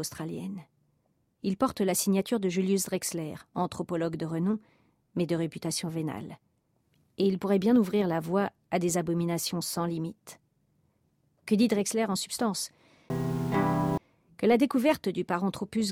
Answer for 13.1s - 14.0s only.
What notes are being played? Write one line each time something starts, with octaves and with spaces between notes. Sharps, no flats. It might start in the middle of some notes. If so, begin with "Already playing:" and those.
Already playing: E2 C3 E3
G2 E3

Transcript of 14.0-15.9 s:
Que la découverte du Paranthropus